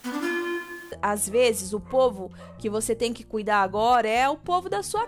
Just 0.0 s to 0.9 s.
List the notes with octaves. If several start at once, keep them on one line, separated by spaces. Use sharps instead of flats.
B3
D4
F4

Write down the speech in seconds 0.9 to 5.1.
Às vezes, o povo que você tem que cuidar agora é o povo da sua